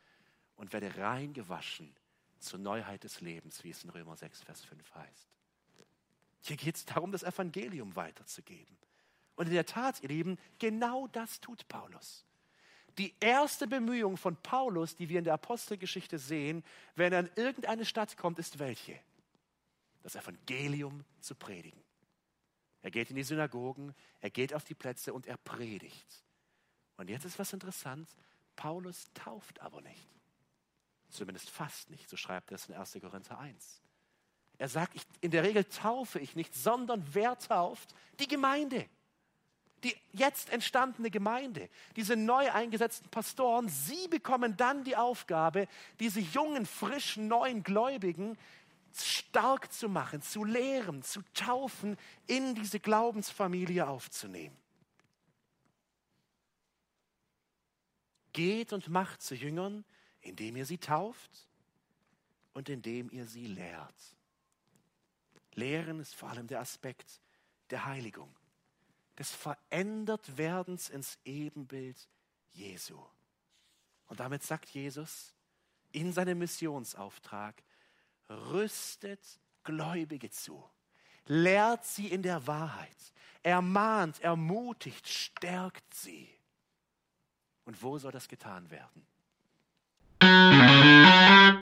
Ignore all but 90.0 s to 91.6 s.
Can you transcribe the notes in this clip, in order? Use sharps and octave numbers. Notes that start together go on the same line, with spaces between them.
F#3
C#3
B2
C#3
D3
F#3
G3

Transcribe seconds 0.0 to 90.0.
und werde reingewaschen zur Neuheit des Lebens, wie es in Römer 6, Vers 5 heißt. Hier geht es darum, das Evangelium weiterzugeben. Und in der Tat, ihr Lieben, genau das tut Paulus. Die erste Bemühung von Paulus, die wir in der Apostelgeschichte sehen, wenn er in irgendeine Stadt kommt, ist welche? Das Evangelium zu predigen. Er geht in die Synagogen, er geht auf die Plätze und er predigt. Und jetzt ist was interessant. Paulus tauft aber nicht. Zumindest fast nicht, so schreibt er es in 1. Korinther 1. Er sagt, ich, in der Regel taufe ich nicht, sondern wer tauft? Die Gemeinde. Die jetzt entstandene Gemeinde, diese neu eingesetzten Pastoren, sie bekommen dann die Aufgabe, diese jungen, frischen, neuen Gläubigen stark zu machen, zu lehren, zu taufen, in diese Glaubensfamilie aufzunehmen. Geht und macht zu Jüngern, indem ihr sie tauft und indem ihr sie lehrt. Lehren ist vor allem der Aspekt der Heiligung, des Verändertwerdens ins Ebenbild Jesu. Und damit sagt Jesus in seinem Missionsauftrag, rüstet Gläubige zu, lehrt sie in der Wahrheit, ermahnt, ermutigt, stärkt sie. Und wo soll das getan werden?